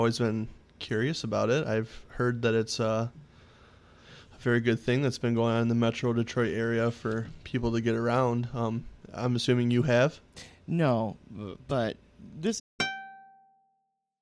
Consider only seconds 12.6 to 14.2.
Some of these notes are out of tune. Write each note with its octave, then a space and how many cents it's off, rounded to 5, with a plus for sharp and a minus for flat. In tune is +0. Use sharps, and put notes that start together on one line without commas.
G5 -15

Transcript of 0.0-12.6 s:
always been curious about it. I've heard that it's uh, a very good thing that's been going on in the Metro Detroit area for people to get around. Um, I'm assuming you have. No, but this